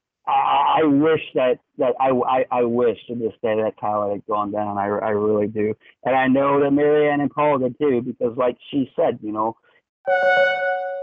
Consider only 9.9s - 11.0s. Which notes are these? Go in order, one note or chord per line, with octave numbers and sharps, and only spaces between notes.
C#5 F#5
C#5
C#5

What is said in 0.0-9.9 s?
I, I wish that that I, I I wish to this day that Kyle had gone down. I I really do, and I know that Marianne and Paul did too, because like she said, you know,